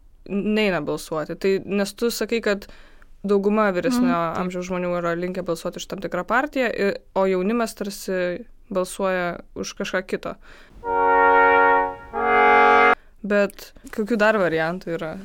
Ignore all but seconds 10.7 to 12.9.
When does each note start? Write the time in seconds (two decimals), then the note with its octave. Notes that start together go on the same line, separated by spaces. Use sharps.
10.85 C#4 F#4 A#4
12.14 A#3 C#4 G#4 F#5